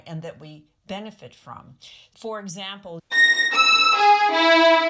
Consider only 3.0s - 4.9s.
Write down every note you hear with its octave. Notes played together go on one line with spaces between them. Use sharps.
A#6
E6
G#4
E4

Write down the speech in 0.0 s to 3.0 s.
and that we benefit from. For example,